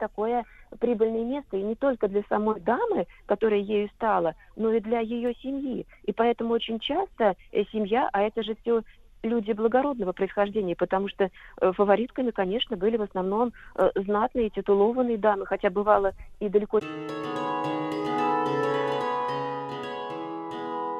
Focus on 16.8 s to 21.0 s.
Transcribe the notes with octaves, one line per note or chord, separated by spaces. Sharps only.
D#3 A4
C#5
G#3 B3
C#5
D#3 C#5
G#4
G#3 B3
A4
C#3 A4
C#5
B4
G#3 B3 B4
C#5
C#3 D#5
G#3 B3
C#5
E3
G#3 B3